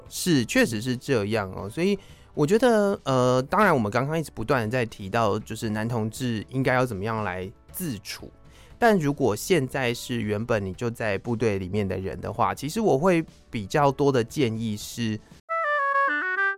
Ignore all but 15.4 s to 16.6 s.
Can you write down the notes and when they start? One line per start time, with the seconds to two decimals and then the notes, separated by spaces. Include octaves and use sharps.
15.50 E5
15.64 D5
15.79 C#5
15.94 C#5
16.08 D4
16.22 F#4
16.37 G4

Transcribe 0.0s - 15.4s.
是，确实是这样哦。所以我觉得，呃，当然我们刚刚一直不断的在提到，就是男同志应该要怎么样来自处。但如果现在是原本你就在部队里面的人的话，其实我会比较多的建议是，